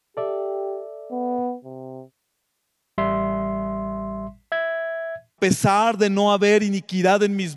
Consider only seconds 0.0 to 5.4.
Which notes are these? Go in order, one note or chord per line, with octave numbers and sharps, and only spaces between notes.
G4 A4 D5 E5
B3
C3
A1 G3 E5 C6
E5 G#6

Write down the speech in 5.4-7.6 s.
pesar de no haber iniquidad en mis